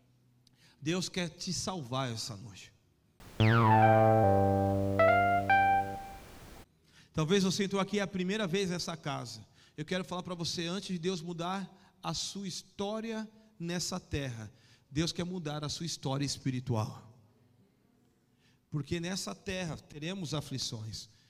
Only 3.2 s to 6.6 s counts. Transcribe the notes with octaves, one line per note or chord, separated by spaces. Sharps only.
A2
A#2
A2
A5
G5
G2
E5
F5
G5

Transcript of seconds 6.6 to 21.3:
Talvez você entrou aqui a primeira vez nessa casa. Eu quero falar para você, antes de Deus mudar a sua história nessa terra, Deus quer mudar a sua história espiritual. Porque nessa terra teremos aflições,